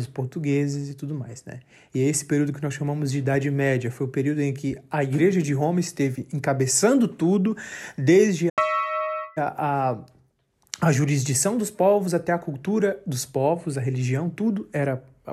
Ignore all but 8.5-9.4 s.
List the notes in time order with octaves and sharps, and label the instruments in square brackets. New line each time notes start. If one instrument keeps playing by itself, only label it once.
[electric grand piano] D#5 C#6 E6 B6